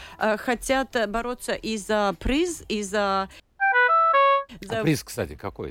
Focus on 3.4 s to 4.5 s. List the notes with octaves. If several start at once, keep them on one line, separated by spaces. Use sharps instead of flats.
G5
B4
E5
C#5